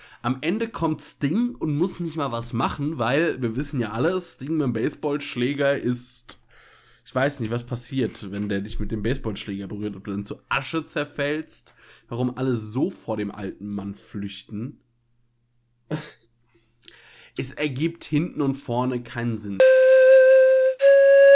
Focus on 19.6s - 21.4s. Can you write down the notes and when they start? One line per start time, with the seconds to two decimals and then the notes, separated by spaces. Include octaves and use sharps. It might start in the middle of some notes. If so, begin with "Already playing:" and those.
Already playing: C5
20.81 C#5